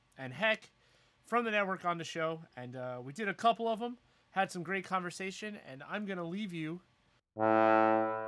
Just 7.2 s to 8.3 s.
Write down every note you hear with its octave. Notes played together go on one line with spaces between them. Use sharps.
A2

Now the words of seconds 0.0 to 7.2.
and Hec from the network on the show, and uh, we did a couple of them, had some great conversation, and I'm going to leave you